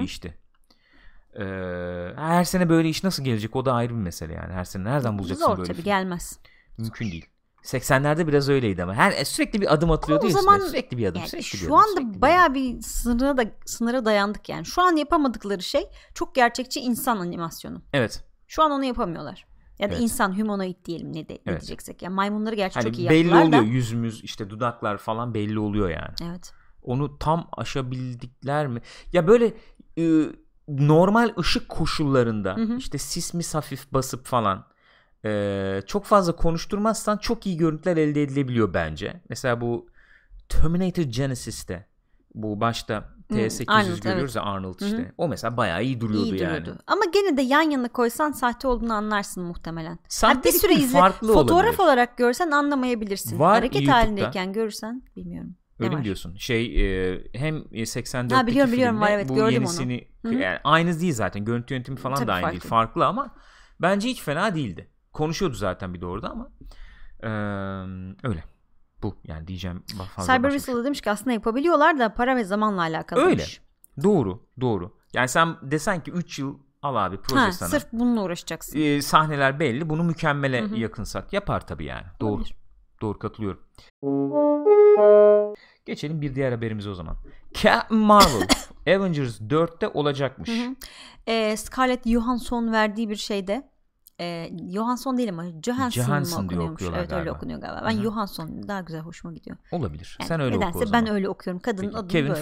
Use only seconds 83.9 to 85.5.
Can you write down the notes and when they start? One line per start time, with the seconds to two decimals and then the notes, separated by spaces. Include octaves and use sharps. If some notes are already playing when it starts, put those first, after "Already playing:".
84.02 C#3
84.32 D4
84.66 G#4
84.97 G#3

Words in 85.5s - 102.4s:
Geçelim bir diğer haberimize o zaman. Captain Marvel Avengers 4'te olacakmış. Hı hı. Ee, Scarlett Johansson verdiği bir şeyde e, Johansson değil ama Johansson, Johansson diye okuyorlar Evet öyle galiba. okunuyor galiba. Ben Hı hı. Johansson daha güzel hoşuma gidiyor. Olabilir. Yani Sen öyle nedense oku o zaman. ben öyle okuyorum. Kadının Peki, adını Kevin böyle.